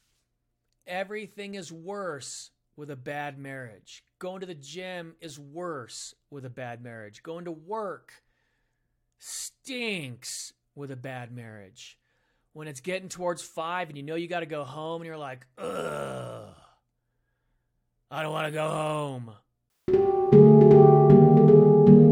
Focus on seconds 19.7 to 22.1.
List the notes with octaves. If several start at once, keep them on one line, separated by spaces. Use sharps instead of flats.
F#4
G4
D3 F#3 A3 G#4
F#4
G4
D#3 G3 A#3 G4
A4
G#4
D#3 G3 A#3